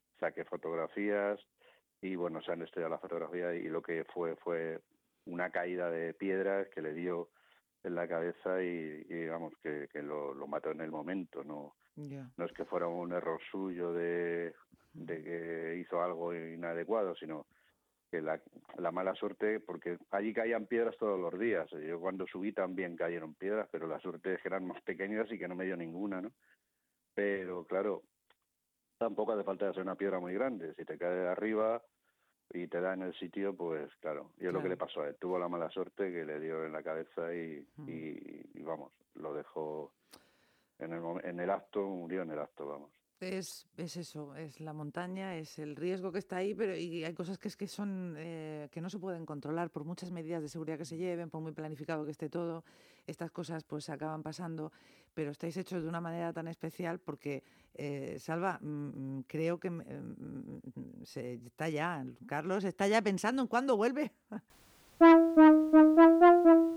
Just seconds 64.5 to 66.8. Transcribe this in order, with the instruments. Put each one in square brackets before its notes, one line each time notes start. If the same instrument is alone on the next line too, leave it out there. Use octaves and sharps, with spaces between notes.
[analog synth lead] E4
D#4
D#4
E4
F4
E4